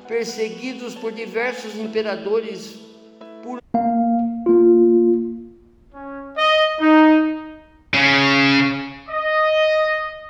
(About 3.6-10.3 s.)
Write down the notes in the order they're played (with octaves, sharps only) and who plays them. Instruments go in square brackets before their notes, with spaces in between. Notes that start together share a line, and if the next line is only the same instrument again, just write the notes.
[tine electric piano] A#3 F5
A#3 F4
[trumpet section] C#4
D#5
D#4
[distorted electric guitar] C#3
[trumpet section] D#5